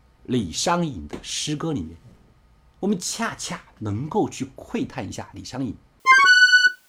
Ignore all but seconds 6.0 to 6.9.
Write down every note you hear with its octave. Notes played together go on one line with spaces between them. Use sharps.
C6
G6
C#6
F#6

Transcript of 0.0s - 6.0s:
李商隐的诗歌里面，我们恰恰能够去窥探一下李商隐